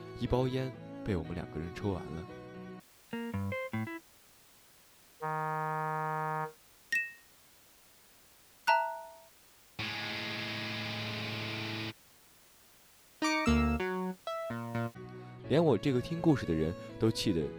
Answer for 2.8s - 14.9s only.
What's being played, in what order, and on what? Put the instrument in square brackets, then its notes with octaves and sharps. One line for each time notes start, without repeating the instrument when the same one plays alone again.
[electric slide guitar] A#3
G2
C5
A2
E4
[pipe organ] D#3
[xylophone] A#6 E7
E5 A5 A#5 F#6
[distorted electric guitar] A2 G#3
[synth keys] D#4 A#5 D6 C#7
D2 A#3 E6
F#3
E5
A#2
A#2